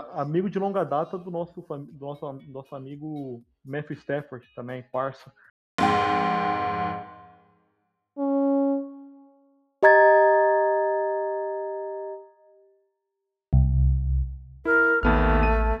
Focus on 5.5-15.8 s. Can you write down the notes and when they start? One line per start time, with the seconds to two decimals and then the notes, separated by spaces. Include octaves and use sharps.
5.78 F1 G#2 G5
8.18 C#4
9.83 G4 D#5 A#5 G#6 A6
13.53 C2
14.65 E4 A#4
15.03 A1 D#2 A3 B3 F6
15.43 D#7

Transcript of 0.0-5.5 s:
amigo de longa data do nosso, do nosso, nosso amigo Matthew Stafford também, parça,